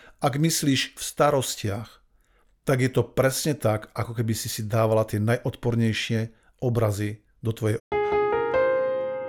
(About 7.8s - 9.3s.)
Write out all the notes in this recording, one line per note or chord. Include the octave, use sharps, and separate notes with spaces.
G#4
G#4
A#4
C5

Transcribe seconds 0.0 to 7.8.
ak myslíš v starostiach, tak je to presne tak, ako keby si si dávala tie najodpornejšie obrazy do tvojej